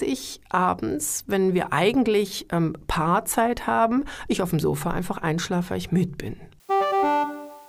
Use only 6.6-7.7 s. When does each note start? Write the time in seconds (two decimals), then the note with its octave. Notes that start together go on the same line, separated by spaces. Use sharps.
6.70 G4
6.81 D5
6.92 G4
7.03 D4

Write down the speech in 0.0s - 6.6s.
ich abends, wenn wir eigentlich ähm, Paarzeit haben, ich auf dem Sofa einfach einschlafe, weil ich müde bin.